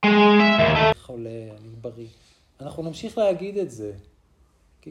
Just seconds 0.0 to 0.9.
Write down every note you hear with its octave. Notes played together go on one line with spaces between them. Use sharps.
G#3
E5
D#2
A3